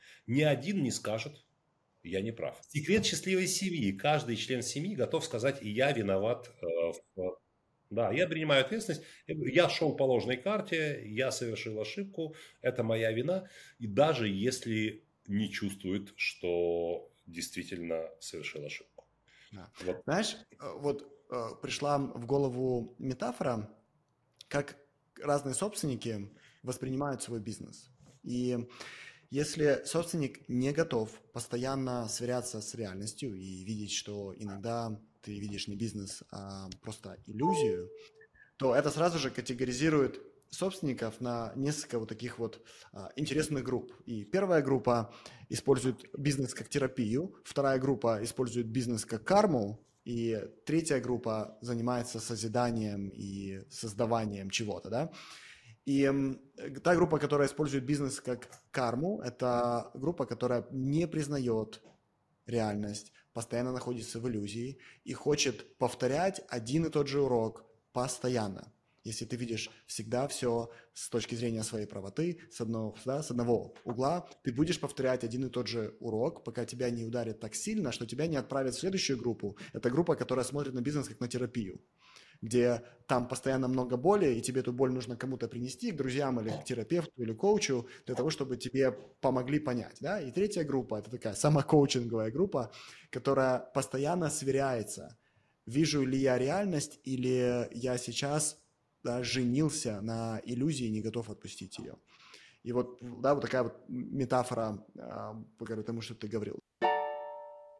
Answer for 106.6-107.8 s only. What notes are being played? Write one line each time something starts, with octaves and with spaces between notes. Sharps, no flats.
A4 D5 F#5 A#5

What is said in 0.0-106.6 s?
Ни один не скажет, я не прав. Секрет счастливой семьи. Каждый член семьи готов сказать, и я виноват. Э, в... Да, я принимаю ответственность. Я шел по ложной карте, я совершил ошибку, это моя вина. И даже если не чувствует, что действительно совершил ошибку. Да. Вот. Знаешь, э, вот э, пришла в голову метафора, как разные собственники воспринимают свой бизнес. И если собственник не готов постоянно сверяться с реальностью и видеть, что иногда ты видишь не бизнес, а просто иллюзию, то это сразу же категоризирует собственников на несколько вот таких вот а, интересных групп. И первая группа использует бизнес как терапию, вторая группа использует бизнес как карму, и третья группа занимается созиданием и создаванием чего-то, да. И та группа, которая использует бизнес как карму, это группа, которая не признает реальность, постоянно находится в иллюзии и хочет повторять один и тот же урок постоянно. Если ты видишь всегда все с точки зрения своей правоты, с одного, да, с одного угла, ты будешь повторять один и тот же урок, пока тебя не ударит так сильно, что тебя не отправят в следующую группу. Это группа, которая смотрит на бизнес как на терапию где там постоянно много боли, и тебе эту боль нужно кому-то принести, к друзьям или к терапевту или коучу, для того, чтобы тебе помогли понять. Да? И третья группа– это такая самокоучинговая группа, которая постоянно сверяется, вижу ли я реальность или я сейчас да, женился на иллюзии и не готов отпустить ее. И вот, да, вот такая вот метафора, э, по тому, что ты говорил.